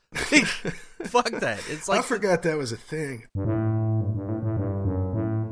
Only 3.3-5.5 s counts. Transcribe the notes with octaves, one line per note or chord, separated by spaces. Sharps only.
G2
A2
G2
G2
A2
A2
G2
F#2
A2